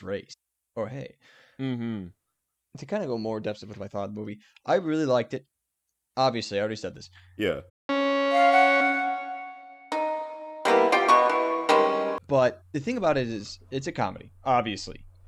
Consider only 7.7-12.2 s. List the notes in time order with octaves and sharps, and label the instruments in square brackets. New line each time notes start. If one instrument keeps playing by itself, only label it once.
[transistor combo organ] C#4
[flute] F5
F#5
[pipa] D#4
G3 A#3 B3 E4
F4 G4 G5
B2 B3 C#6
E3
D#3 G3 G#3 C#4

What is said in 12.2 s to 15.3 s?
but the thing about it is, it's a comedy, obviously.